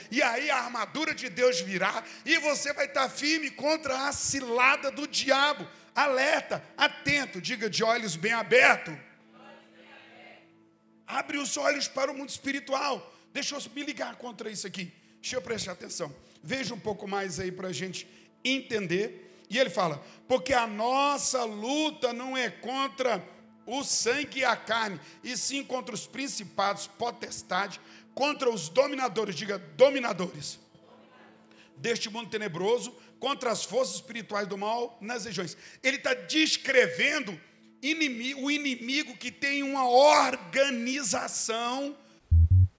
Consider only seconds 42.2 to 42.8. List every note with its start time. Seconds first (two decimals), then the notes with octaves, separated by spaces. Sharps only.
42.31 E2
42.51 F#2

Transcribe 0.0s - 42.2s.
E aí a armadura de Deus virá. E você vai estar firme contra a cilada do diabo. Alerta, atento, diga de olhos bem abertos. Abre os olhos para o mundo espiritual. Deixa eu me ligar contra isso aqui. Deixa eu prestar atenção. Veja um pouco mais aí para a gente entender. E ele fala: porque a nossa luta não é contra o sangue e a carne, e sim contra os principados, potestade, contra os dominadores, diga dominadores, deste mundo tenebroso, contra as forças espirituais do mal nas regiões. Ele está descrevendo o inimigo que tem uma organização